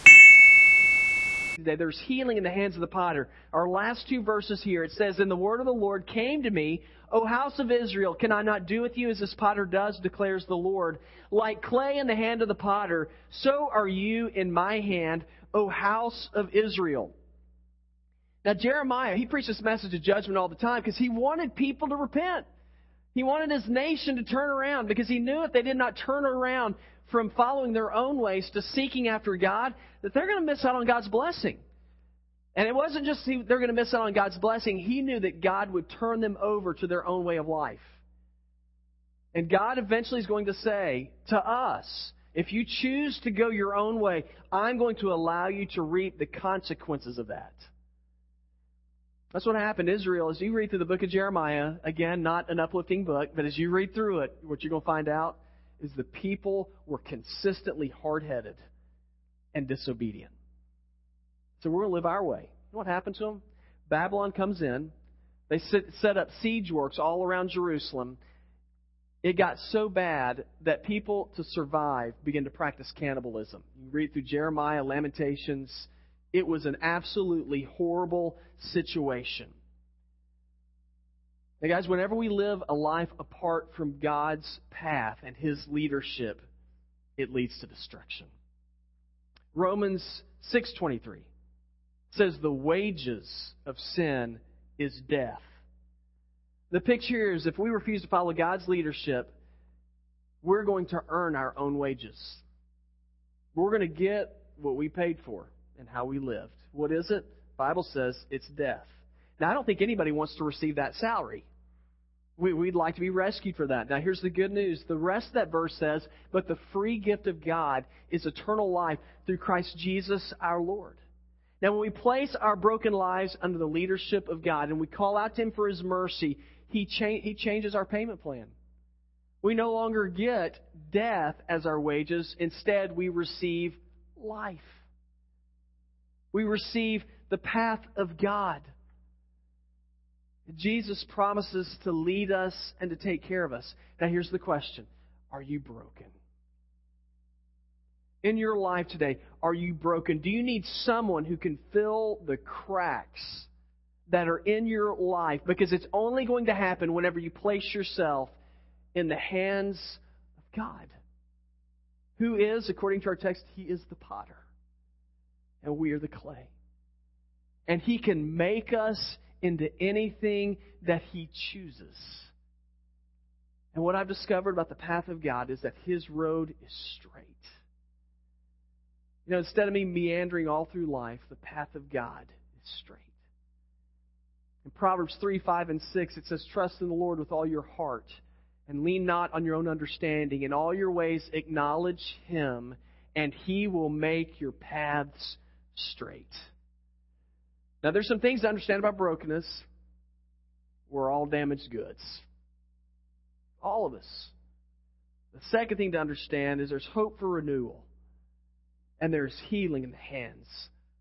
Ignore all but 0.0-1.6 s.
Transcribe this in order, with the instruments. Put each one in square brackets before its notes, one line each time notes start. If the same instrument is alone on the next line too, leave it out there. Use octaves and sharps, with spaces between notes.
[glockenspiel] C#7 E7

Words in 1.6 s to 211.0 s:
today. There's healing in the hands of the potter. Our last two verses here, it says, And the word of the Lord came to me, O house of Israel, can I not do with you as this potter does, declares the Lord? Like clay in the hand of the potter, so are you in my hand, O house of Israel. Now, Jeremiah, he preached this message of judgment all the time because he wanted people to repent. He wanted his nation to turn around because he knew if they did not turn around from following their own ways to seeking after God, that they're going to miss out on God's blessing. And it wasn't just they're going to miss out on God's blessing. He knew that God would turn them over to their own way of life. And God eventually is going to say to us, if you choose to go your own way, I'm going to allow you to reap the consequences of that. That's what happened to Israel. As you read through the book of Jeremiah, again, not an uplifting book, but as you read through it, what you're going to find out is the people were consistently hard headed and disobedient. So we're going to live our way. You know what happened to them? Babylon comes in. They set up siege works all around Jerusalem. It got so bad that people, to survive, began to practice cannibalism. You read through Jeremiah, Lamentations, it was an absolutely horrible situation. Now, guys, whenever we live a life apart from God's path and His leadership, it leads to destruction. Romans 6:23 says the wages of sin is death. The picture is if we refuse to follow God's leadership, we're going to earn our own wages. We're going to get what we paid for and how we lived. What is it? The Bible says it's death. Now, I don't think anybody wants to receive that salary. We, would like to be rescued for that. Now, here's the good news. The rest of that verse says, But the free gift of God is eternal life through Christ Jesus our Lord. Now, when we place our broken lives under the leadership of God and we call out to Him for His mercy, He, cha- he changes our payment plan. We no longer get death as our wages. Instead, we receive life. We receive the path of God. Jesus promises to lead us and to take care of us. Now, here's the question Are you broken? In your life today, are you broken? Do you need someone who can fill the cracks that are in your life? Because it's only going to happen whenever you place yourself in the hands of God. Who is, according to our text, He is the potter and we are the clay. And He can make us into anything that He chooses. And what I've discovered about the path of God is that His road is straight. You know, instead of me meandering all through life, the path of God is straight. In Proverbs 3, 5, and 6, it says, Trust in the Lord with all your heart, and lean not on your own understanding. In all your ways acknowledge Him, and He will make your paths straight. Now, there's some things to understand about brokenness. We're all damaged goods. All of us. The second thing to understand is there's hope for renewal, and there's healing in the hands